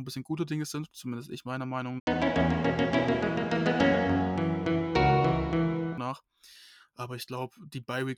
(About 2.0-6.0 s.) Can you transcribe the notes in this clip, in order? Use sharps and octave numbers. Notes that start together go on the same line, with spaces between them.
E2 B3 D#4
C#4 E4
E2 A#3 C#4
A#3
B2 A#3 C#4
A#3 C#4
B2 C#4 E4
A#3
E3 G#3
A#3
E3 A#3
G#3 B3
F#2 A#3 C#4
F#2
E3
E3
C#2 F#4 A#4
E3
E3